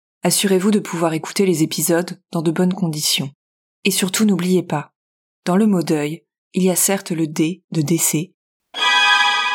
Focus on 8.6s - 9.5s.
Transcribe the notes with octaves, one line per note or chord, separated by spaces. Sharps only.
G#5 B5 D6 D#6 G6 G#6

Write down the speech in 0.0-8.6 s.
Assurez-vous de pouvoir écouter les épisodes dans de bonnes conditions. Et surtout n'oubliez pas, dans le mot deuil, il y a certes le D de décès,